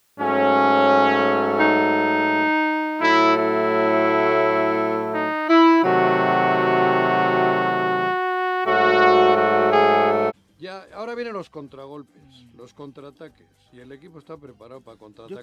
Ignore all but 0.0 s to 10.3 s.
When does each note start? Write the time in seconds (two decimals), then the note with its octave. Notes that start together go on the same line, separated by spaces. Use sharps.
0.19 G#2 F#3 A3 C#4
1.59 D#4
3.01 A2 F#3 A3 E4
3.36 E4
5.13 D#4
5.48 E4
5.83 C3 D#3 F#3 A3 F#4
8.65 G#2 F#3 A3 F#4
9.36 F#4
9.72 G#4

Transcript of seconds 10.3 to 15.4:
Ya, ahora vienen los contragolpes, Mm. los contraataques, y el equipo está preparado para Yo contraatacar.